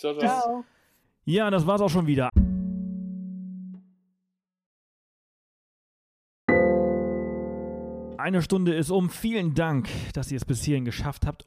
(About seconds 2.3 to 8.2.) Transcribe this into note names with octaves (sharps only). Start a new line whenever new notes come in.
F#3 A3
D#1 F3 B4 B6